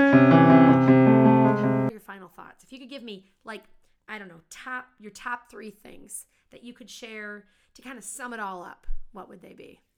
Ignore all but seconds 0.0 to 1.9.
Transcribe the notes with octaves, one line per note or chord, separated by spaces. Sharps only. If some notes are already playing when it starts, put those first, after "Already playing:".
Already playing: C#4
C3
E3
C3
C3
C3
A3
A3
G#3
C3